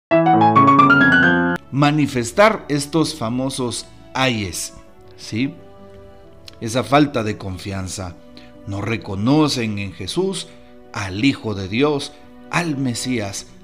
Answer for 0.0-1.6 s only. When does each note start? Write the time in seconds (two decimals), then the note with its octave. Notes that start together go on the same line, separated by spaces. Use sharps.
0.11 E3 E5
0.26 F#5
0.33 A2
0.41 G#5
0.56 C#3 C#6
0.67 C#6
0.78 G1 D6
0.90 F6
1.01 F2 G#6
1.12 F#6
1.23 F3 G6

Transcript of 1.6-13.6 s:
manifestar estos famosos ayes. ¿Sí? Esa falta de confianza. No reconocen en Jesús al Hijo de Dios, al Mesías,